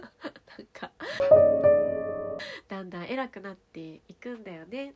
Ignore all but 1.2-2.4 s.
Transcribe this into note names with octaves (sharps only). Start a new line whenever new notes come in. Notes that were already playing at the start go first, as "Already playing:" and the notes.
Already playing: C#5
D#5
D5
D5